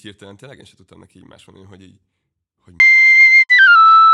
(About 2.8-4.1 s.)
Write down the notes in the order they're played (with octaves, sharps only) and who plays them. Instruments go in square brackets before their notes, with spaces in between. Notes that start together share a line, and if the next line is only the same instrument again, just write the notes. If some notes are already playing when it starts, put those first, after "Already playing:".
Already playing: [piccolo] C7
B6
G6
F6
E6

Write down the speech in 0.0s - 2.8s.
hirtelen tényleg én sem tudtam neki így más mondani, hogy így, hogy